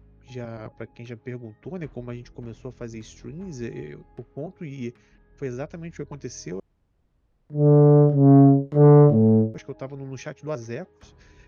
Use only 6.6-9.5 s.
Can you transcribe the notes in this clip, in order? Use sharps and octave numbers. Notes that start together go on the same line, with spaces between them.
D3
C#3
D3
A2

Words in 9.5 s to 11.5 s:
Acho que eu tava no, no chat do Azecos.